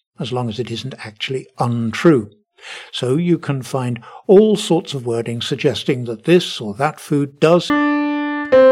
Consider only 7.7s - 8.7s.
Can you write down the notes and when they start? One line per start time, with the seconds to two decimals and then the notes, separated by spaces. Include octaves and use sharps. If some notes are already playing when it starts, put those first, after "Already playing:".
Already playing: D4
8.52 C4